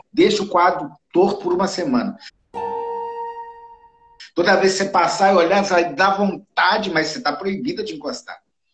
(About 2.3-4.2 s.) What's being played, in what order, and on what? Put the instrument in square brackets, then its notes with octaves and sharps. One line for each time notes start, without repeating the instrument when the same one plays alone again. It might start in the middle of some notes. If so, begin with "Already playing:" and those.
[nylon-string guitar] A#4 G5 A5 [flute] A#5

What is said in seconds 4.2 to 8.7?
Toda vez que você passar e olhar, você vai dar vontade, mas você está proibida de encostar.